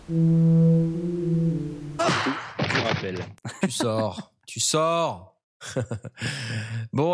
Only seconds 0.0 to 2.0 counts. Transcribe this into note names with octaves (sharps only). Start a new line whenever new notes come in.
E3
F3
E3
D3